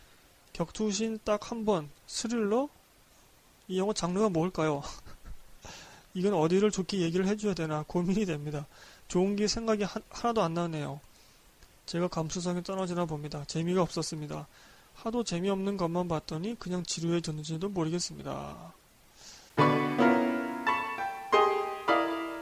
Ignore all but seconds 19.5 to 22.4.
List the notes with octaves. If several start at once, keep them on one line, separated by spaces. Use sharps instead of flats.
B2 D3 B4 D5 C#6
B3 C#4 E4 F4 A#4
A5 B5 C#6
G5
G4 G#4 D#5 C6
E4 A#4 D5 D#5 F5 B5